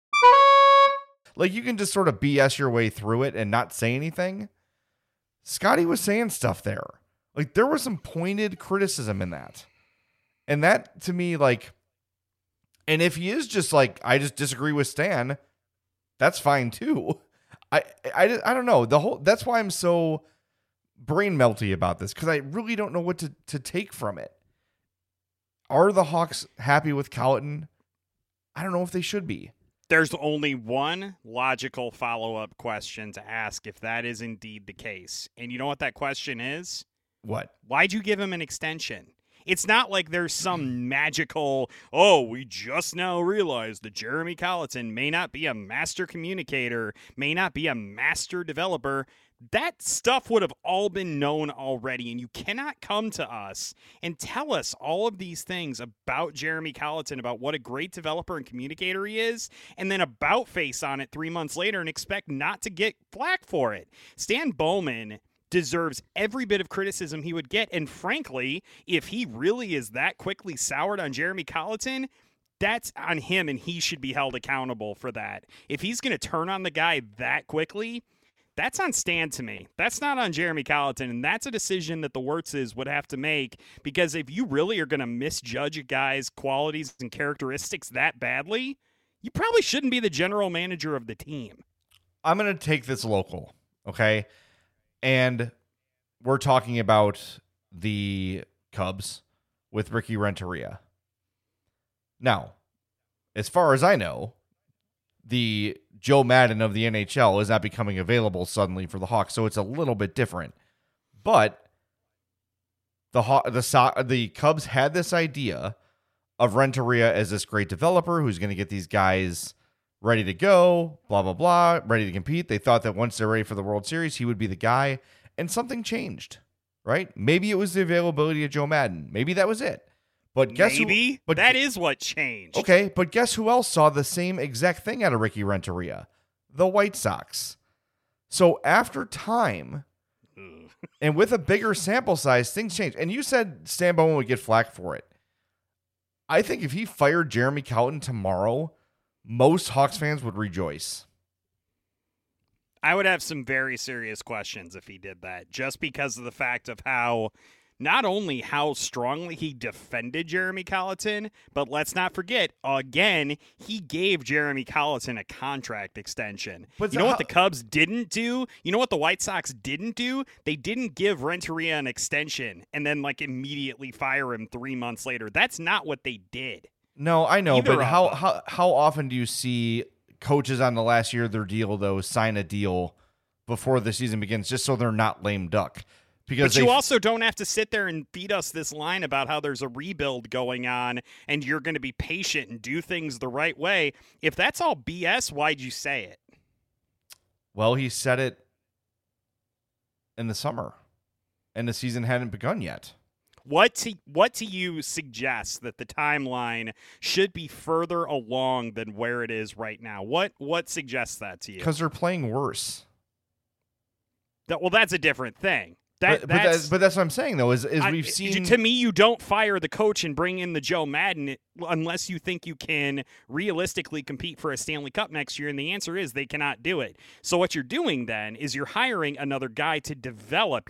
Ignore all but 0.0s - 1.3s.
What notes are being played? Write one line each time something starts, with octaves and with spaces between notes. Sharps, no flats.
D6
B4
C#5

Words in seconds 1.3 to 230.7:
Like you can just sort of BS your way through it and not say anything. Scotty was saying stuff there. Like there was some pointed criticism in that. And that to me, like, and if he is just like, I just disagree with Stan, that's fine too. I, I, I don't know. The whole, that's why I'm so brain melty about this because I really don't know what to, to take from it. Are the Hawks happy with Colliton? I don't know if they should be. There's only one logical follow up question to ask if that is indeed the case. And you know what that question is? What? Why'd you give him an extension? It's not like there's some magical, oh, we just now realized that Jeremy Colliton may not be a master communicator, may not be a master developer that stuff would have all been known already. And you cannot come to us and tell us all of these things about Jeremy Colliton, about what a great developer and communicator he is, and then about face on it three months later and expect not to get flack for it. Stan Bowman deserves every bit of criticism he would get. And frankly, if he really is that quickly soured on Jeremy Colliton, that's on him and he should be held accountable for that. If he's going to turn on the guy that quickly, that's on Stan to me. That's not on Jeremy Colliton, and that's a decision that the Wirtzes would have to make because if you really are going to misjudge a guy's qualities and characteristics that badly, you probably shouldn't be the general manager of the team. I'm going to take this local, okay? And we're talking about the Cubs with Ricky Renteria. Now, as far as I know, the Joe Maddon of the NHL is not becoming available suddenly for the Hawks, so it's a little bit different. But the the the Cubs had this idea of Renteria as this great developer who's going to get these guys ready to go, blah blah blah, ready to compete. They thought that once they're ready for the World Series, he would be the guy, and something changed, right? Maybe it was the availability of Joe Maddon. Maybe that was it. But guess Maybe who? But that is what changed. Okay, but guess who else saw the same exact thing out of Ricky Renteria? The White Sox. So after time, and with a bigger sample size, things change. And you said Stan Bowman would get flack for it. I think if he fired Jeremy Colliton tomorrow, most Hawks fans would rejoice. I would have some very serious questions if he did that, just because of the fact of how not only how strongly he defended Jeremy Colliton, but let's not forget, again, he gave Jeremy Colliton a contract extension. But you know how- what the Cubs didn't do? You know what the White Sox didn't do? They didn't give Renteria an extension and then like immediately fire him three months later. That's not what they did. No, I know, Either but how, how how often do you see coaches on the last year of their deal though sign a deal before the season begins just so they're not lame duck? Because but you also don't have to sit there and feed us this line about how there's a rebuild going on and you're going to be patient and do things the right way. If that's all BS, why'd you say it? Well, he said it in the summer, and the season hadn't begun yet. What to what to you suggest that the timeline should be further along than where it is right now? What what suggests that to you? Because they're playing worse. That, well, that's a different thing. That, but, but, that's, but that's what I'm saying though is, is I, we've seen to me you don't fire the coach and bring in the Joe Maddon unless you think you can realistically compete for a Stanley Cup next year and the answer is they cannot do it. So what you're doing then is you're hiring another guy to develop.